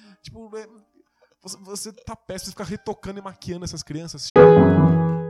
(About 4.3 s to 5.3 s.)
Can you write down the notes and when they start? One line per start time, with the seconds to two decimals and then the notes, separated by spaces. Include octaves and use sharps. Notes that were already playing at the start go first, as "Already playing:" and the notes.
4.36 E3 G#4 B4
4.56 F#2
4.77 E3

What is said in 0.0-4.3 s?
tipo, é- você, você tá péssimo, você fica retocando e maquiando essas crianças.